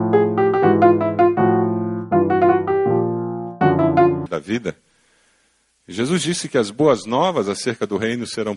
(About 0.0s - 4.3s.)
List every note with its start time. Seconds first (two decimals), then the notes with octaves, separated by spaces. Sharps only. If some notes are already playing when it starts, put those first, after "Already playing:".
Already playing: A2 F3
0.13 G#4
0.38 G4
0.54 G4
0.62 G#2 E3 F#4
0.82 F4
1.01 E4
1.19 F4
1.37 A2 F3 F#4
2.11 G2 E3 F4
2.30 F#4
2.42 F4
2.49 F#4
2.67 G4
2.86 A#2 F3
3.61 F#2 D3 F3 F#4
3.79 E4
3.97 F4